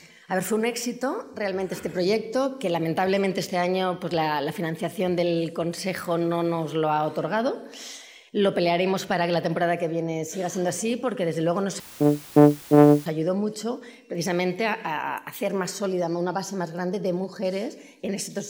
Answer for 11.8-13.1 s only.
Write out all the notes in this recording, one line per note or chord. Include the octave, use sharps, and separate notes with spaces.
D3
D3
D3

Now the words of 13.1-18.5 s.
ayudó mucho precisamente a, hacer más sólida, una base más grande de mujeres en estos